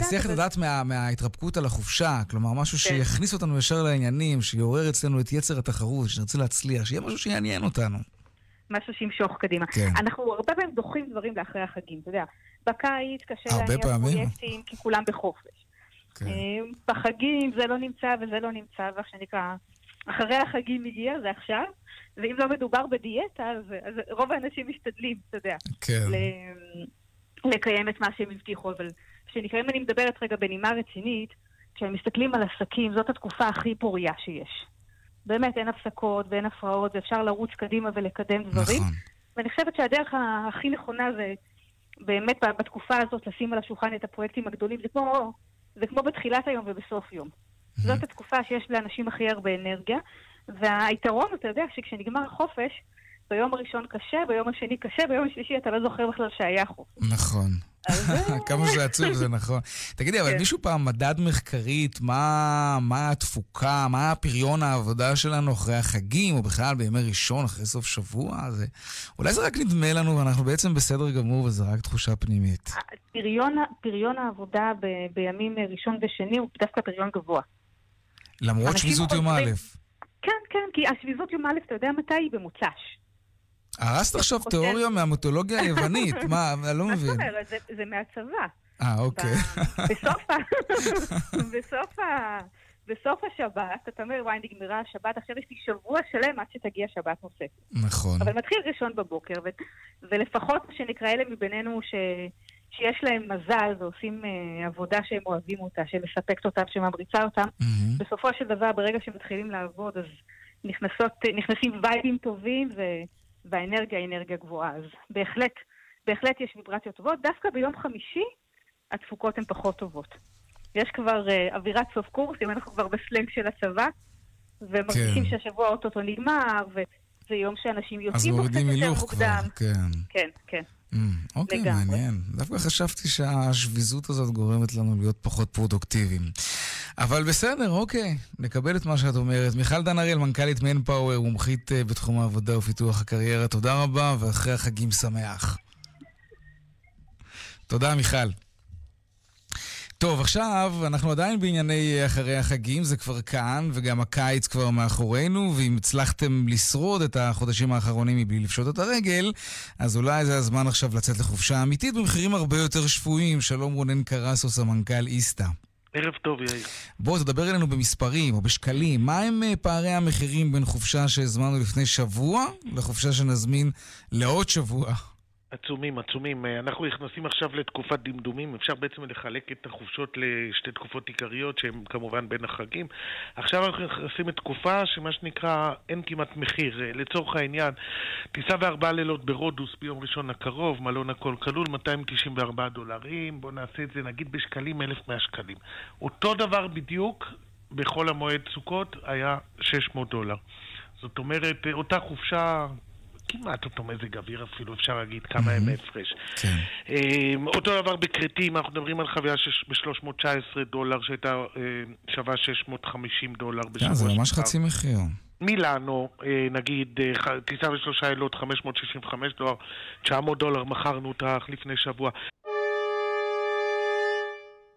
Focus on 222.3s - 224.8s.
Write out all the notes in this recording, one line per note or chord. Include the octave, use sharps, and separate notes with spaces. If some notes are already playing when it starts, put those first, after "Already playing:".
G#4 D5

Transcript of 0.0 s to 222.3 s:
יסיח את הדעת מה- מההתרפקות על החופשה, כלומר משהו כן. שיכניס אותנו ישר לעניינים, שיעורר אצלנו את יצר התחרות, שנרצה להצליח, שיהיה משהו שיעניין אותנו. משהו שימשוך קדימה. כן. אנחנו הרבה פעמים דוחים דברים לאחרי החגים, אתה יודע. בקיץ קשה להניע. פרויקטים כי כולם בחופש. כן. אה, בחגים זה לא נמצא וזה לא נמצא, ואיך שנקרא, אחרי החגים הגיע, זה עכשיו, ואם לא מדובר בדיאטה, אז, אז רוב האנשים משתדלים, אתה יודע. כן. ל- לקיים את מה שהם הבטיחו, אבל כשנקרא, אם אני מדברת רגע בנימה רצינית, כשהם מסתכלים על עסקים, זאת התקופה הכי פוריה שיש. באמת, אין הפסקות ואין הפרעות, ואפשר לרוץ קדימה ולקדם דברים. נכון. ואני חושבת שהדרך הכי נכונה זה באמת בתקופה הזאת לשים על השולחן את הפרויקטים הגדולים. זה כמו, זה כמו בתחילת היום ובסוף יום. זאת התקופה שיש לאנשים הכי הרבה אנרגיה, והיתרון, אתה יודע, שכשנגמר החופש, ביום הראשון קשה, ביום השני קשה, ביום השלישי אתה לא זוכר בכלל שהיה חופש. נכון. כמה שזה עצוב, זה נכון. תגידי, אבל כן. מישהו פעם מדד מחקרית מה מה התפוקה, מה פריון העבודה שלנו אחרי החגים, או בכלל בימי ראשון, אחרי סוף שבוע? זה- אולי זה רק נדמה לנו ואנחנו בעצם בסדר גמור וזה רק תחושה פנימית. פריון, פריון העבודה ב, בימים ראשון ושני הוא דווקא פריון גבוה. למרות שביזות יום א'. כן, כן, כי השביזות יום א', אתה יודע מתי היא? במוצ"ש. הרסת עכשיו תיאוריה מהמיתולוגיה היוונית, מה, אני לא מה מבין. זאת אומרת? זה, מהצבא. אה, אוקיי. בסוף, ה... בסוף, ה... בסוף השבת, אתה אומר, וואי, נגמרה השבת, עכשיו יש לי שבוע שלם עד שתגיע שבת נוספת. נכון. אבל מתחיל ראשון בבוקר, ו... ולפחות מה שנקרא אלה מבינינו ש... שיש להם מזל ועושים uh, עבודה שהם אוהבים אותה, שמספקת אותם, שממריצה אותם, בסופו של דבר, ברגע שמתחילים לעבוד, אז נכנסות, נכנסים וייבים טובים, ו... והאנרגיה היא אנרגיה גבוהה. אז בהחלט, בהחלט יש ויברציות טובות. דווקא ביום חמישי התפוקות הן פחות טובות. יש כבר uh, אווירת סוף קורס, אם אנחנו כבר בסלנג של הצבא, ומרגישים כן. שהשבוע האוטוטו נגמר, וזה יום שאנשים יוצאים בו קצת יותר הילוך כבר, מוקדם. כן. כן, כן. Mm, אוקיי, לגמרי. מעניין. דווקא חשבתי שהשביזות הזאת גורמת לנו להיות פחות פרודוקטיביים. אבל בסדר, אוקיי, נקבל את מה שאת אומרת. מיכל דן אריאל, מנכ"לית מנפאוור, מומחית אה, בתחום העבודה ופיתוח הקריירה, תודה רבה, ואחרי החגים שמח. תודה, מיכל. טוב, עכשיו אנחנו עדיין בענייני אה, אחרי החגים, זה כבר כאן, וגם הקיץ כבר מאחורינו, ואם הצלחתם לשרוד את החודשים האחרונים מבלי לפשוט את הרגל, אז אולי זה הזמן עכשיו לצאת לחופשה אמיתית במחירים הרבה יותר שפויים. שלום רונן קרסו, סמנכ"ל איסתא. ערב טוב, יאיר. בוא, תדבר אלינו במספרים או בשקלים. מה הם אה, פערי המחירים בין חופשה שהזמנו לפני שבוע לחופשה שנזמין לעוד שבוע? עצומים, עצומים. אה, אנחנו נכנסים עכשיו לתקופת דמדומים. אפשר בעצם לחלק את החופשות לשתי תקופות עיקריות, שהן כמובן בין החגים. עכשיו אנחנו נכנסים לתקופה שמה שנקרא אין כמעט מחיר. אה, לצורך העניין, טיסה וארבעה לילות ברודוס ביום ראשון הקרוב, מלון הכל כלול, 294 דולרים. בואו נעשה את זה נגיד בשקלים, 1,100 שקלים. אותו דבר בדיוק בחול המועד סוכות היה 600 דולר. זאת אומרת, אה, אותה חופשה... כמעט אותו מזג אוויר אפילו, אפשר להגיד כמה ימי הפרש. כן. אה, אותו דבר בכרתים, אנחנו מדברים על חוויה ב-319 דולר שהייתה אה, שווה 650 דולר בשבוע כן, זה ממש שעבר. חצי מחיר. מילאנו, אה, נגיד, אה, טיסה בשלושה לילות, 565 דולר, 900 דולר, מכרנו אותה לפני שבוע.